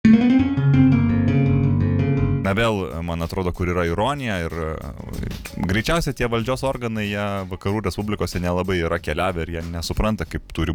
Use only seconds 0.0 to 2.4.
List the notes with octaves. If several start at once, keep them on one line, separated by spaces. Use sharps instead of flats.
A3
A#3
B3
C4
F2 C#4
C#3
G1 C4
G1 A#3
F2
C#3
G1
G1
F2
C#3
G1